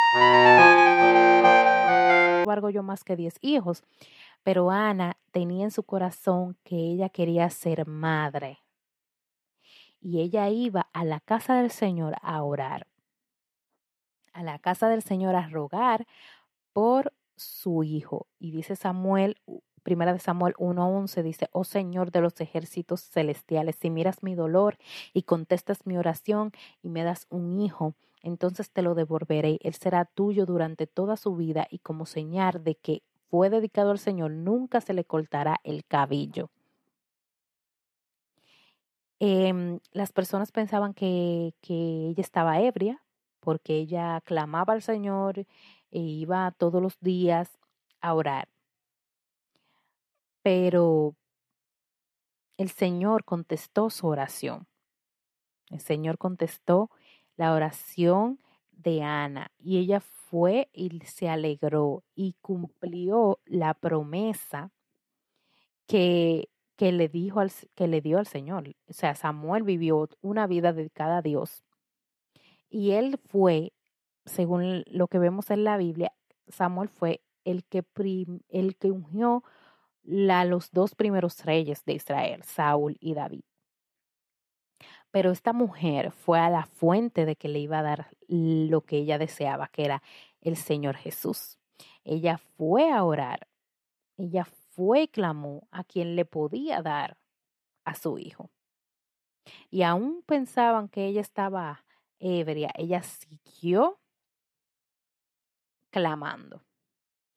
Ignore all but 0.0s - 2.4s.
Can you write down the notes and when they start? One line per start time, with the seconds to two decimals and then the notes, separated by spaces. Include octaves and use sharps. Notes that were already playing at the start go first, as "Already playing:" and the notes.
Already playing: A#5
0.13 B2
0.21 B5
0.33 A#5
0.45 A5
0.57 F3 G#5
0.77 G#5
0.86 G5
1.00 A#2
1.15 G5
1.44 F3 G5
1.66 G5
1.87 F3 F#5
2.09 F5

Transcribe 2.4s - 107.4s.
valgo yo más que diez hijos? Pero Ana tenía en su corazón que ella quería ser madre. Y ella iba a la casa del Señor a orar. A la casa del Señor a rogar por su hijo. Y dice Samuel Primera de Samuel 1:11 dice, Oh Señor de los ejércitos celestiales, si miras mi dolor y contestas mi oración y me das un hijo, entonces te lo devolveré. Él será tuyo durante toda su vida y como señal de que fue dedicado al Señor, nunca se le cortará el cabello. Em, las personas pensaban que, que ella estaba ebria porque ella clamaba al Señor e iba todos los días a orar pero el Señor contestó su oración. El Señor contestó la oración de Ana y ella fue y se alegró y cumplió la promesa que, que, le dijo al, que le dio al Señor. O sea, Samuel vivió una vida dedicada a Dios y él fue, según lo que vemos en la Biblia, Samuel fue el que, el que ungió la, los dos primeros reyes de Israel, Saúl y David. Pero esta mujer fue a la fuente de que le iba a dar lo que ella deseaba, que era el Señor Jesús. Ella fue a orar, ella fue y clamó a quien le podía dar a su hijo. Y aún pensaban que ella estaba ebria, ella siguió clamando.